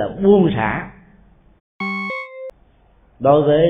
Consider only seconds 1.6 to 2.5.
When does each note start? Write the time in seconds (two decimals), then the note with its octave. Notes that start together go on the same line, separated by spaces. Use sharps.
1.81 G3 C#6
2.10 C5